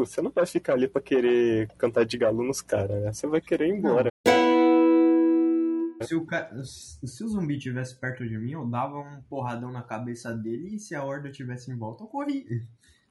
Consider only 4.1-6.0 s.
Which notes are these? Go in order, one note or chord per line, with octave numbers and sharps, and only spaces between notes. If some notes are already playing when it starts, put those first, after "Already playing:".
B3 E4 F#5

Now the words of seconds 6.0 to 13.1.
Não, se, o ca... se o zumbi tivesse perto de mim, eu dava um porradão na cabeça dele e se a horda tivesse em volta, eu corri.